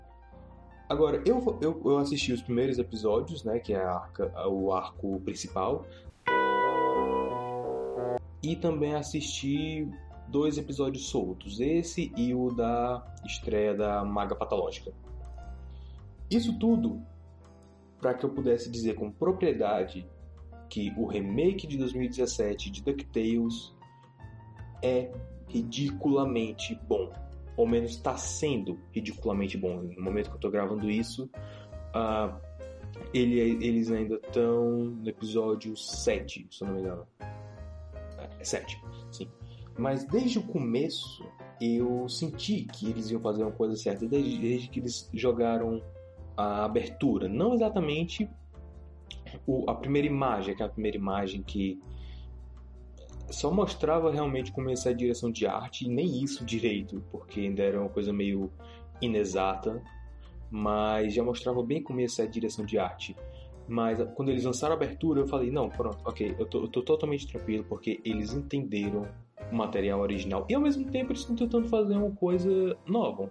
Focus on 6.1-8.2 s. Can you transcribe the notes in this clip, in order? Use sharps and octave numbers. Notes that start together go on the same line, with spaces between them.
C2 B4
C2
C2
B2
C2
B2